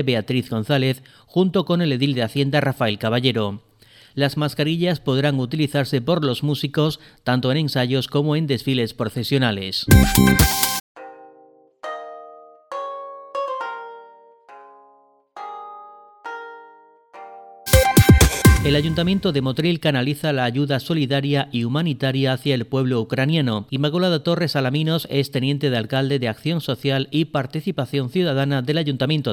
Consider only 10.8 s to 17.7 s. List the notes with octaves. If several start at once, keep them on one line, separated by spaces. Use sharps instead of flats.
C3 D#3
D#3 A#3 D#5
D#3 G#3 C#5
C#5
C5
D#3 G3 A#3 A#4
C#3 G#3
D#3 G3 A#3 G#4
D#3 G#3 A#4
D#3 G3 A#3